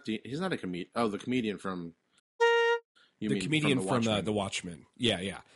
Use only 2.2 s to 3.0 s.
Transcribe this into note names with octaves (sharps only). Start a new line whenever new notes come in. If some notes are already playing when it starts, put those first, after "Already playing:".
A#4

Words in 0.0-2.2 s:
Dean, he's not a comedian. Oh, the comedian from